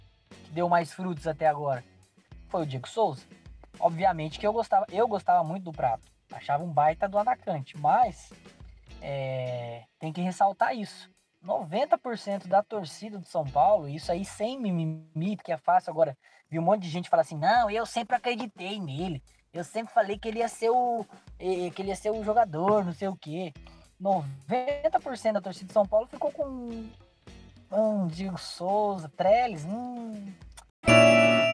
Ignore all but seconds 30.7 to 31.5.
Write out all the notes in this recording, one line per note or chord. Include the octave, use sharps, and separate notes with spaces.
A#2 C#4 D4 E4 E5 D7 F7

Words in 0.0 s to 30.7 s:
que deu mais frutos até agora? Foi o Diego Souza. Obviamente que eu gostava, eu gostava muito do Prato. Achava um baita do atacante, mas é, tem que ressaltar isso. 90% da torcida do São Paulo, isso aí sem mimimi, que é fácil agora. Vi um monte de gente falar assim: "Não, eu sempre acreditei nele. Eu sempre falei que ele ia ser o que ele ia ser o jogador, não sei o quê". 90% da torcida de São Paulo ficou com hum, Diego Souza, Trellis, hum,